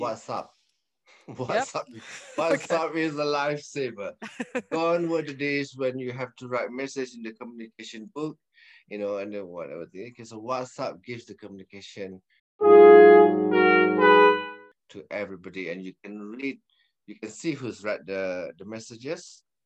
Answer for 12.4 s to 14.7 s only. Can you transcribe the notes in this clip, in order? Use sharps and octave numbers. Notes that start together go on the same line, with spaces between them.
G#2 F#3 F4 G#4
F#4 A#4
G#4 B4